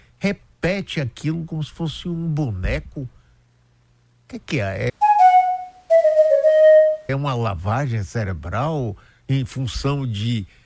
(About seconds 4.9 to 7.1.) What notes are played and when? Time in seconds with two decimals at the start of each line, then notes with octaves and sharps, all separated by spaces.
5.02 G#5
5.19 F#5
5.90 E5
6.03 D#5
6.16 D#5
6.30 C#5
6.43 D#5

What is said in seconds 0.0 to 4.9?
repete aquilo como se fosse um boneco que, que é?